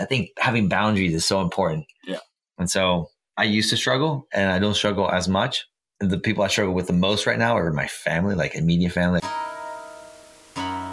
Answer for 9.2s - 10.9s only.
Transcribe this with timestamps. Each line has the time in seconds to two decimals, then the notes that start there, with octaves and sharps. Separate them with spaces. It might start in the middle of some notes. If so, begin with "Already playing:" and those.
9.22 D#4 E4 A#4 D#5
10.56 F#2 D#4 E4 A#4 F#5 B5